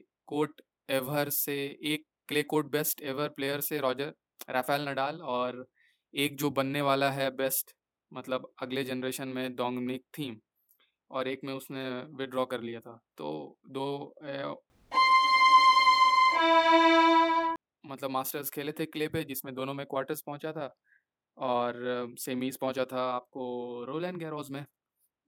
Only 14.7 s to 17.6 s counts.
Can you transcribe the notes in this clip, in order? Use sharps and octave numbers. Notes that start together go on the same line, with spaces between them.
C6
E4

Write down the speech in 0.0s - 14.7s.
कोर्ट एवर से एक clay court best ever player से रॉजर राफेल नडाल और एक जो बनने वाला है बेस्ट मतलब अगले जनरेशन में डोंगनिक थीम और एक में उसने विड्रॉ कर लिया था। तो दो ए,